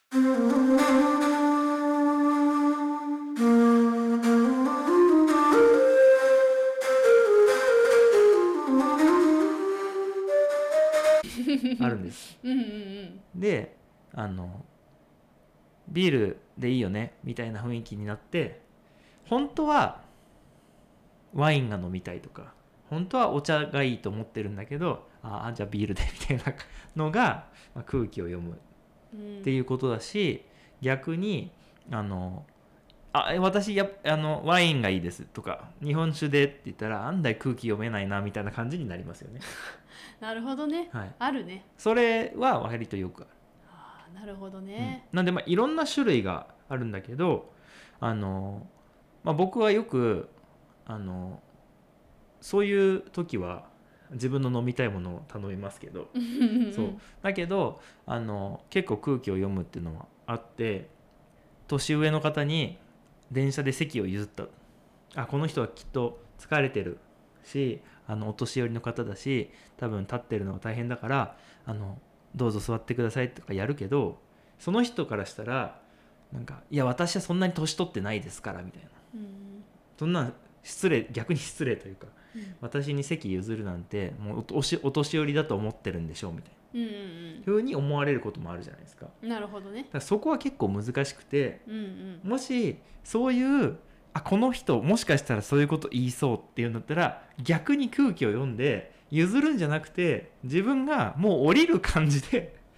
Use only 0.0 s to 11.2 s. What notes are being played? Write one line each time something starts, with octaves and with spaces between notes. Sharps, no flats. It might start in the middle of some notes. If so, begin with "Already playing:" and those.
C4
A#3
D4
C4
D4
C4
D4
D4
A#3
A#3
C4
D4
F4
D#4
D#4
D4
A#4
C5
C5
A#4
G#4
C5
A#4
C5
A#4
G#4
F4
D4
C4
D4
D#4
F4
D#4
G4
D5
D5
D#5
D#5
D#5